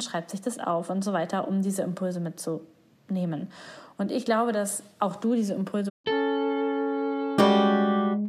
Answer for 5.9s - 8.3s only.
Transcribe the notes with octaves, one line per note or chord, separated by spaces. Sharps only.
C#4 A4
G3 G#3 F#4 G4